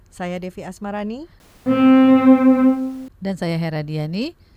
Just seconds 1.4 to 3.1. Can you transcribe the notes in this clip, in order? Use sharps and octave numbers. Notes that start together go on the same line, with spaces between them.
C4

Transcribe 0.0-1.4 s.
Saya Devi Asmarani.